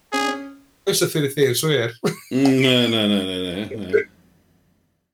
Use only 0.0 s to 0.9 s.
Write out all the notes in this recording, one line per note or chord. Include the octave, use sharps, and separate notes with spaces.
C#4 G#4
D4
C#4